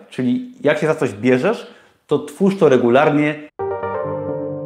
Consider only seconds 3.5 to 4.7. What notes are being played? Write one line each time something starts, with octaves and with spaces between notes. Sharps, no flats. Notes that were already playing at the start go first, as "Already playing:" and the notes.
G2 G4 A#4
A#4 D5
G2 A#4 D5
A4 C5
D3
D3